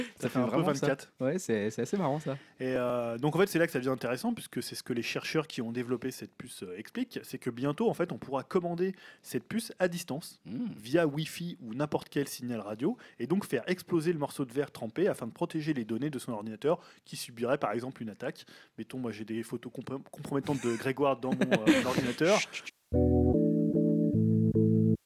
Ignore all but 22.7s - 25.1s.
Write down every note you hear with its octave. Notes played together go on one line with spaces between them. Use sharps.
E2 B2 B3 D4 F#4
E3 A3 D4
E3 A3 D4
A2 E3 A3
A2 E3 A3